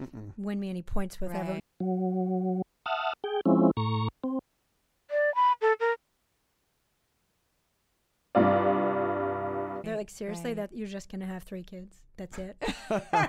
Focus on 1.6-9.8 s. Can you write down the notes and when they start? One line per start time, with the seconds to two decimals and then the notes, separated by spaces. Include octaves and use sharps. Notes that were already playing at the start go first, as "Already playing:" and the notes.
1.80 F#3
2.86 E5 F#5 A5 D#6 F6
3.24 G#4 G5
3.46 F3 G#3 C4 C#4 E4
3.77 A2 A#5 C#6
4.24 C4
5.11 D5
5.35 B5
5.61 A4
5.80 A#4
8.35 C2 G2 F4 D5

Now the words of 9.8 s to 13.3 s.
They're like, seriously, right. that you're just gonna have three kids. That's it.